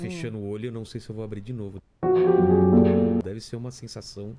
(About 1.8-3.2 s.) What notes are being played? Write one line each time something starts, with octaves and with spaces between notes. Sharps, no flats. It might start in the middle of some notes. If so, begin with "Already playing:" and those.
F3 F#4
G4
F#2
G#4
A#2 A4